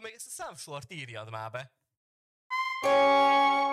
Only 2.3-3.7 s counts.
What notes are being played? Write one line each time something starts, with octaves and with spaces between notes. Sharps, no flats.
C6
C#4 G4 C#5 C#6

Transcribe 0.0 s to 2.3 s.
még ezt a számsort írjad már be.